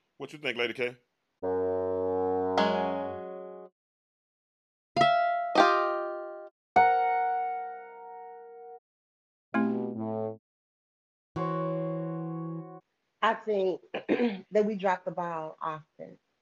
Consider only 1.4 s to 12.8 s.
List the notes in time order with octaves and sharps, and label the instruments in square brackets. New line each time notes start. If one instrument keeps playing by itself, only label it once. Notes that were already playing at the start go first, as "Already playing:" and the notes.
[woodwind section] F#2
[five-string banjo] F#3 G#3 C#4
[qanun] E5 F5
[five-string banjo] F4 G4 D#5
[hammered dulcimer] A#4 F#5 A#5
[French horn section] B2 G4 [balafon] A3 C4 E4
[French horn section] A2
[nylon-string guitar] E3 [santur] F#4 C5 C#5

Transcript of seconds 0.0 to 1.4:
What you think, Lady K?